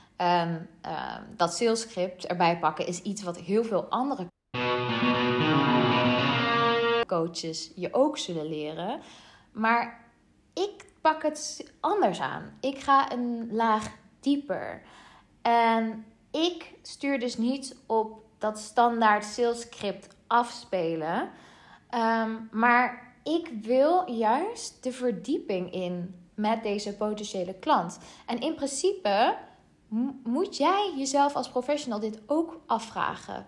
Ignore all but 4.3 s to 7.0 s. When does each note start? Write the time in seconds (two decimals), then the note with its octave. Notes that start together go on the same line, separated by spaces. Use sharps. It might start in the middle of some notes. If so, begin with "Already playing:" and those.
4.55 B2
4.89 A#2
5.02 B2
5.14 B2
5.40 D#3
5.53 C#3
5.66 B2
5.79 A#2
5.91 B2
6.04 B2
6.18 C#3
6.30 A#3